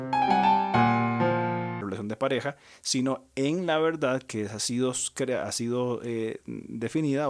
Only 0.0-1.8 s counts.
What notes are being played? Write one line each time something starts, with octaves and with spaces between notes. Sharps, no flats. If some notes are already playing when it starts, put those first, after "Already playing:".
Already playing: C3
G#5
G5
G3 F#5 G#5
G5 A5
A#2 F#5 G#5
F3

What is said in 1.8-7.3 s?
relación de pareja, sino en la verdad que ha sido, ha sido eh, definida